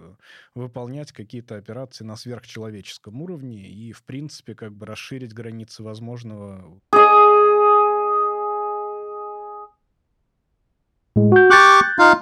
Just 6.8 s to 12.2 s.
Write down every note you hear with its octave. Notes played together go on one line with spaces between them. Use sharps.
G#4 D#5
A2 G#3
F#4 G6
G4 C#6 D6 F#6 G6 A6
D#4 F4 F5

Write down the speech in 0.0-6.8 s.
выполнять какие-то операции на сверхчеловеческом уровне и, в принципе, как бы расширить границы возможного у